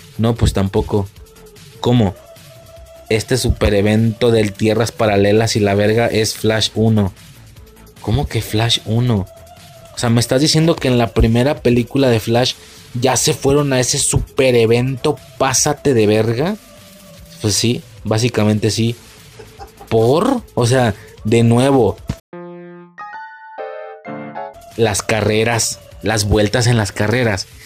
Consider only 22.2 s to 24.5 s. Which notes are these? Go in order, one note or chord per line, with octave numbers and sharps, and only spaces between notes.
F3
G#5 D#6 A#6
A5 F#6
A4 C5 D5 D#5 G5
A#1 D3 A3 C5 F5 C7
G#4 C#5 E5 F#5 G#5 A5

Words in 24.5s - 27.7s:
las carreras, las vueltas en las carreras.